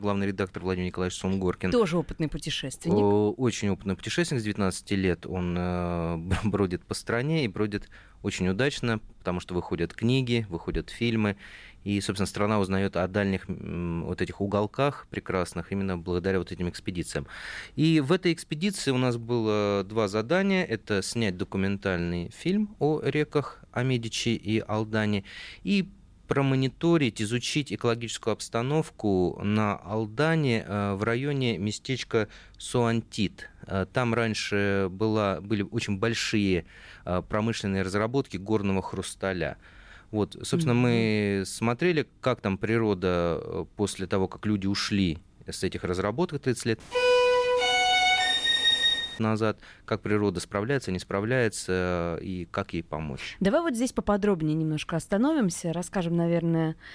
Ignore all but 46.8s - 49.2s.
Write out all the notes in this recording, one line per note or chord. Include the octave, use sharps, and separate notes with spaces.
B4
F#5
A#6